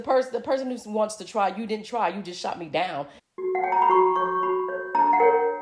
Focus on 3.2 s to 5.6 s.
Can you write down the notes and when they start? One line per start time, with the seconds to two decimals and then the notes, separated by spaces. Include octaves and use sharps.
3.38 F#4
3.55 F#5
3.64 C#5 G5
3.72 A#5
3.82 B5
3.90 F#4 C#6
4.16 C#5 C#6
4.43 F#4 B5
4.69 C#5
4.95 D4 A#5
5.13 F#5
5.20 A#4 C#5 G5